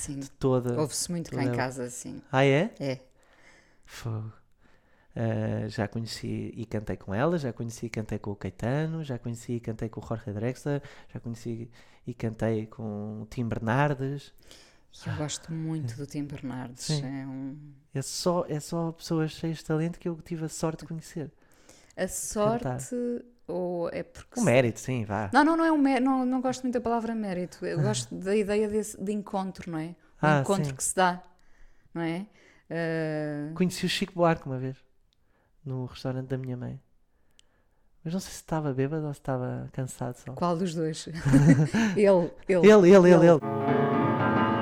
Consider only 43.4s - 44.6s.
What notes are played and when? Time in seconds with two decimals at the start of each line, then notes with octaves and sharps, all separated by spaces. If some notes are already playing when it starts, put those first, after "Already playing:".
Already playing: A2 C#3
43.61 C#3
43.68 B2 D3
43.93 A2
44.02 G#2 B2
44.19 F#2 A2
44.36 F#2 A2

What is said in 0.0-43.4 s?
de toda. Ouve-se muito cá toda em ela. casa, sim. Ah, é? É. Fogo. Ah, já conheci e cantei com ela, já conheci e cantei com o Caetano, já conheci e cantei com o Jorge Drexler, já conheci e cantei com o Tim Bernardes. Eu gosto muito do Tim Bernardes. Sim. É um... É só, é só pessoas cheias de talento que eu tive a sorte de conhecer. A sorte ou é porque. O mérito, sim, vá. Não, não, não é um mérito. Não, não gosto muito da palavra mérito. Eu gosto da ideia desse, de encontro, não é? O Ah, encontro sim. que se dá, não é? Ah, Conheci o Chico Buarque uma vez, no restaurante da minha mãe. Mas não sei se estava bêbado ou se estava cansado só. qual dos dois? ele, ele, Ele, ele, ele, ele,